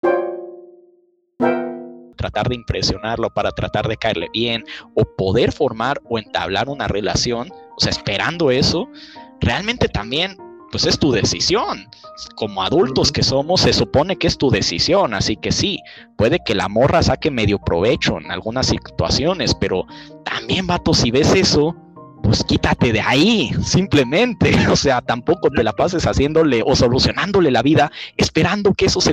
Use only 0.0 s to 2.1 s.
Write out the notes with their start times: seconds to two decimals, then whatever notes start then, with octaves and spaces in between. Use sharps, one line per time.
0.03 D4 F4 F#4 C5 C#5 G5
1.40 B3 F4 A#4 E5 F#5 G5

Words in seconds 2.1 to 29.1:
tratar de impresionarlo, para tratar de caerle bien o poder formar o entablar una relación, o sea, esperando eso, realmente también pues es tu decisión. Como adultos que somos, se supone que es tu decisión, así que sí, puede que la morra saque medio provecho en algunas situaciones, pero también, vato, si ves eso, pues quítate de ahí, simplemente. O sea, tampoco te la pases haciéndole o solucionándole la vida, esperando que eso se